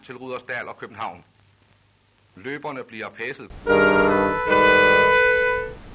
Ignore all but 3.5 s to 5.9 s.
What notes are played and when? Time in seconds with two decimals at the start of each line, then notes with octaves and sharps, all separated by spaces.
3.67 G2 D#3 G3 G#4 A#4
4.07 A4 B4
4.46 G#2 D#3 G3 A4 B4